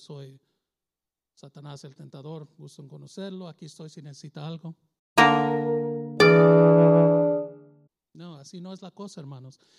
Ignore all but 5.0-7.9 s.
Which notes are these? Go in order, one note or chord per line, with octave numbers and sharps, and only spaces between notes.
D3 A#3 A#4
E3 D4 G#4 D5 F6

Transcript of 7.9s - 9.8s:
No, así no es la cosa, hermanos.